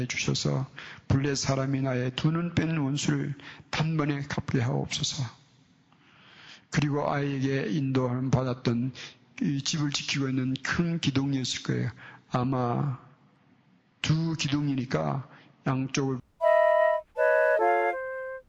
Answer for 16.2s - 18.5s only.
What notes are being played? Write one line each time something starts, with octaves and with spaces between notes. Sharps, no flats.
D#5 E5 B5
B4 C#5 D#5 A5
F4 A4 C#5 F5
C5